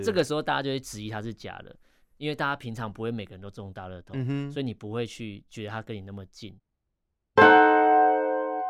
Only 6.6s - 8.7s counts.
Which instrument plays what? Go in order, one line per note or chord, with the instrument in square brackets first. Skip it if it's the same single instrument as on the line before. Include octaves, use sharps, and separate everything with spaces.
[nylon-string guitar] D#4 A4 [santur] C5 F#5